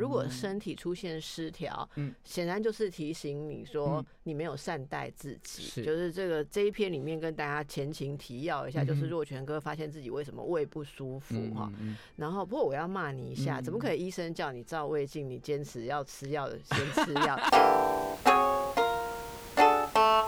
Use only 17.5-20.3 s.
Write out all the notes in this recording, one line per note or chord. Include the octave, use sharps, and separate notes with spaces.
D3 E3 A#3 G4
C4 F#4 G#4 C#5
F4 A#4
D4 F#4 G#4 A4
A3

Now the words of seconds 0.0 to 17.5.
如果身体出现失调，嗯，显然就是提醒你说你没有善待自己。就是这个这一篇里面跟大家前情提要一下，就是若泉哥发现自己为什么胃不舒服哈。然后，不过我要骂你一下，怎么可以医生叫你照胃镜，你坚持要吃药的先吃药？